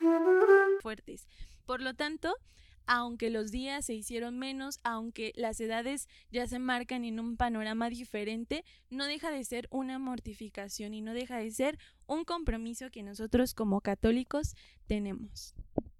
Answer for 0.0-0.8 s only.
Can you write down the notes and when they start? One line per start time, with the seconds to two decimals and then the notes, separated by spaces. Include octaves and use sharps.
0.01 E4
0.24 F#4
0.41 A4
0.47 G4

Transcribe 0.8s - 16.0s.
fuertes. Por lo tanto, aunque los días se hicieron menos, aunque las edades ya se marcan en un panorama diferente, no deja de ser una mortificación y no deja de ser un compromiso que nosotros como católicos tenemos.